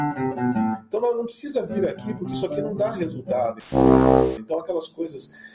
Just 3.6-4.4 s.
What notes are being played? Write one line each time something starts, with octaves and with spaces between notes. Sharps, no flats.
C2